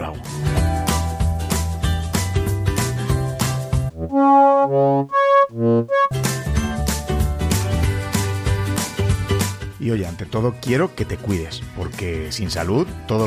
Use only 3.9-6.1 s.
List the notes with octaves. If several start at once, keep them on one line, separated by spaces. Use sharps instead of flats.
E2
C#4
C#3
C#5
A#2
C#5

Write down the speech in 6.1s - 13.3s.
Y oye, ante todo quiero que te cuides, porque sin salud todo